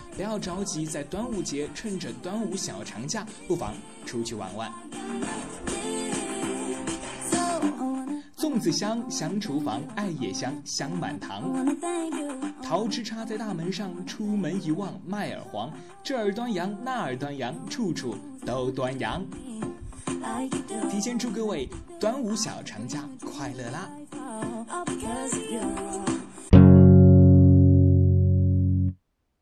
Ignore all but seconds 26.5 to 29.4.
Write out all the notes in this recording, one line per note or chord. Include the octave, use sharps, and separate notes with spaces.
F#2 C#3 F#3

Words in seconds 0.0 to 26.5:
不要着急，在端午节趁着端午小长假，不妨出去玩玩。粽子香，香厨房；艾叶香，香满堂。桃枝插在大门上，出门一望麦儿黄。这儿端阳，那儿端阳，处处都端阳。提前祝各位端午小长假快乐啦